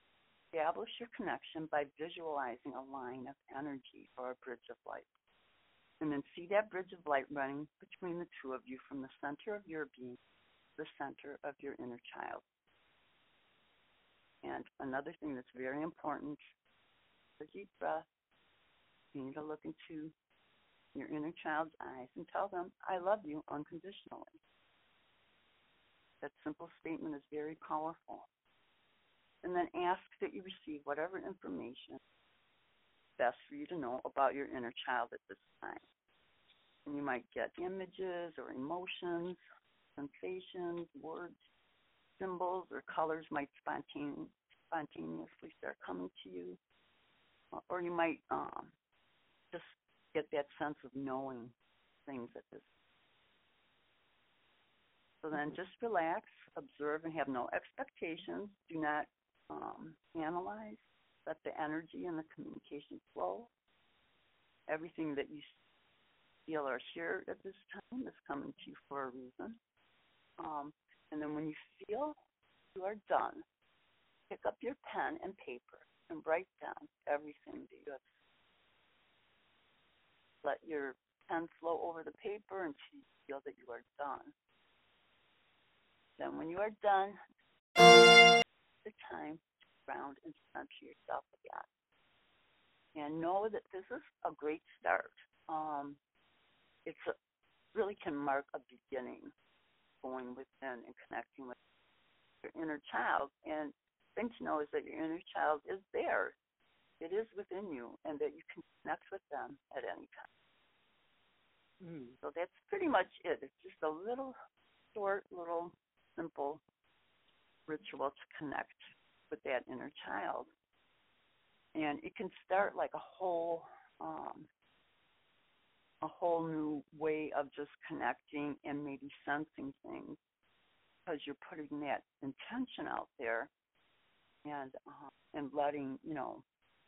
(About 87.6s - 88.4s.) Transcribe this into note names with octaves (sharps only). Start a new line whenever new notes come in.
F3 A#3 F4 F5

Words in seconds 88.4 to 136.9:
the time ground and center yourself again. And know that this is a great start. Um, it's a, really can mark a beginning going within and connecting with your inner child. And the thing to know is that your inner child is there. It is within you and that you can connect with them at any time. Mm. So that's pretty much it. It's just a little short, little simple ritual to connect with that inner child. And it can start like a whole um, a whole new way of just connecting and maybe sensing things because you're putting that intention out there and uh, and letting you know